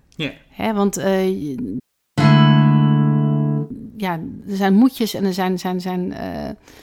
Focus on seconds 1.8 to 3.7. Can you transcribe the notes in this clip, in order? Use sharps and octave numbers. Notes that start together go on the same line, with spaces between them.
D3 G#3 A3 E4